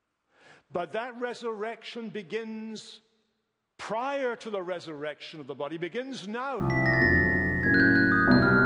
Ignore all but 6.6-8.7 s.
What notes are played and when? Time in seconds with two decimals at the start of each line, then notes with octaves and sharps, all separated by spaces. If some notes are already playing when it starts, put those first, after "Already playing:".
Already playing: C2 C3 F3
6.70 B6
6.86 A#6
6.93 A6
7.00 F1 F2 D3 F#3 A#6
7.63 A2 F#3 A#3 C#4 E4 G#6
7.74 F#6
7.80 G6
7.95 F#6
8.12 D#6
8.28 C2 B2 G3 F#6
8.42 F6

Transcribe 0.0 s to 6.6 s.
But that resurrection begins prior to the resurrection of the body begins now.